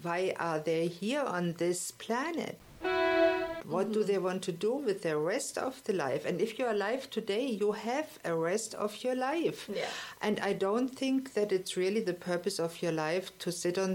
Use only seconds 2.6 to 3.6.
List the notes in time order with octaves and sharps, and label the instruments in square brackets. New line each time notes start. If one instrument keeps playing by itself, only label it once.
[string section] E4 [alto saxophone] F#4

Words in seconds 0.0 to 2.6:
Why are they here on this planet?